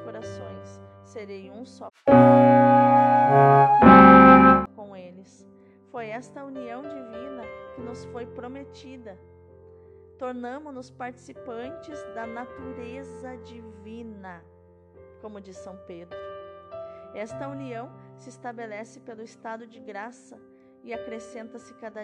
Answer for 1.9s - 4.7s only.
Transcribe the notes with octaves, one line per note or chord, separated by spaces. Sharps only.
B2 C#4 G#5
C#3
D2 G3 C4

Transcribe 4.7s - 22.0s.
com eles. Foi esta união divina que nos foi prometida. Tornamo-nos participantes da natureza divina, como diz São Pedro. Esta união se estabelece pelo estado de graça e acrescenta-se cada